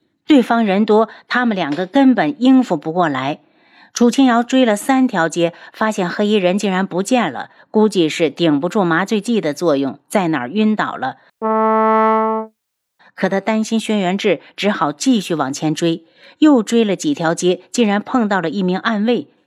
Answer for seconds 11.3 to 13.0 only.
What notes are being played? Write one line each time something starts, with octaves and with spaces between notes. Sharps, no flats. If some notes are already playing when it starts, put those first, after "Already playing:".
A3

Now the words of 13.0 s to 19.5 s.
可他担心轩辕志，只好继续往前追。又追了几条街，竟然碰到了一名暗卫。